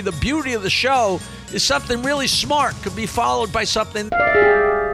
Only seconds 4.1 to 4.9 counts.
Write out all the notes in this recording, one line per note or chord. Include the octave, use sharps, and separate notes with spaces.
F5
D5
E5
G#4
G4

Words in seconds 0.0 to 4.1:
the beauty of the show. Is something really smart could be followed by something